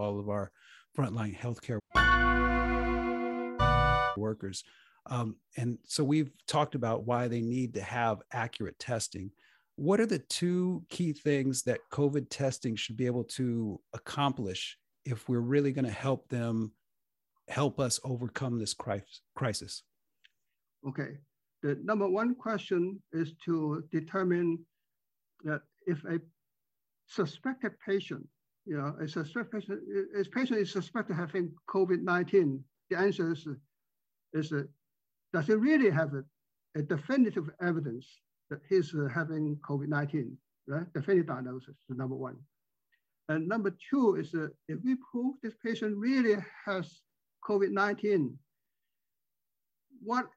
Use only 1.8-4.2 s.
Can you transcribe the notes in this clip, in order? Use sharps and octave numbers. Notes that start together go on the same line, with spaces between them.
A1 B3 F4 C#6 F#6 A6
A1 A#2 D3 B4 D5 F#5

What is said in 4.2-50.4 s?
workers. Um, and so we've talked about why they need to have accurate testing. What are the two key things that COVID testing should be able to accomplish if we're really going to help them help us overcome this crisis? Okay. The number one question is to determine that if a suspected patient, you know, a suspected patient, a patient is suspected having COVID 19 the answer is, is does it really have a, a definitive evidence that he's uh, having COVID-19, right? Definitive diagnosis is number one. And number two is uh, if we prove this patient really has COVID-19, what